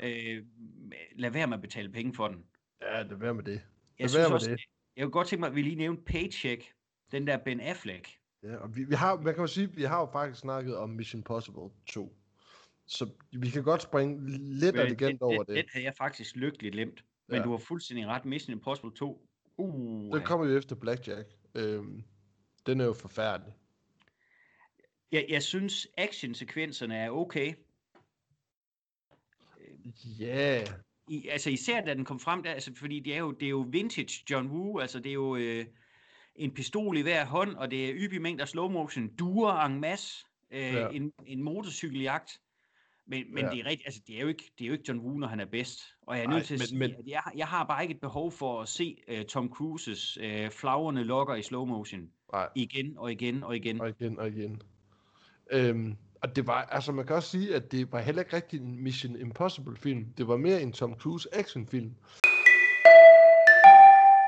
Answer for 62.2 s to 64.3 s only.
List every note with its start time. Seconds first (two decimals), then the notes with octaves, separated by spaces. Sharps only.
62.24 D#7
62.46 B6
62.85 E5
63.47 A6
63.64 G5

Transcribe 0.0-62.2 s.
Øh, lad være med at betale penge for den. ja, det er med det. Jeg Lad synes være med også, det. jeg kunne godt tænke mig, at vi lige nævnte Paycheck. Den der Ben Affleck. Ja, og vi, vi har, man kan jo sige, vi har jo faktisk snakket om Mission Possible 2. Så vi kan godt springe lidt Men legend over den, det. Den havde jeg faktisk lykkeligt glemt. Men Ja. du har fuldstændig ret. Mission Impossible 2. Uh, Den kommer jo efter Blackjack. Øhm, den er jo forfærdelig. jeg, jeg synes, actionsekvenserne er okay. Ja, yeah. I, altså især da den kom frem der, altså, fordi det er, jo, det er jo vintage John Woo, altså det er jo øh, en pistol i hver hånd, og det er ypige mængder slow motion, duer en masse, øh, Ja. en, en motorcykeljagt. Men, men Ja. det, er rigtigt, altså, det, er jo ikke, det er jo ikke John Woo, når han er bedst. Og jeg er nødt til at men- sige, men- at jeg, jeg har bare ikke et behov for at se uh, Tom Cruises uh, flagrende lokker i slow motion nej, igen og igen og igen. og igen og igen. Øhm, og det var, altså man kan også sige, at det var heller ikke rigtig en Mission Impossible film. Det var mere en Tom Cruise action film.